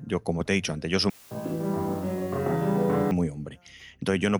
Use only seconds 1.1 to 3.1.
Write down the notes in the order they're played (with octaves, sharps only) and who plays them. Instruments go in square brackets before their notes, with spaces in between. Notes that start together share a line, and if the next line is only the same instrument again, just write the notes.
[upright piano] A1
E3
G3
G2
F#2
F#3
C#4
C#3
E2
G3
B3
D3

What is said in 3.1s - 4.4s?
muy hombre. Entonces yo no